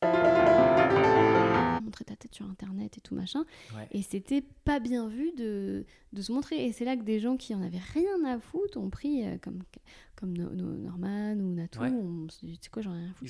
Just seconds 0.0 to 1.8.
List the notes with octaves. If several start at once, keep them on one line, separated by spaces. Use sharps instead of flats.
F3 E4
F4
E1 E4
D2 F4
E4
C3
A1 F4
G4
A1
A4
A2
F3
E2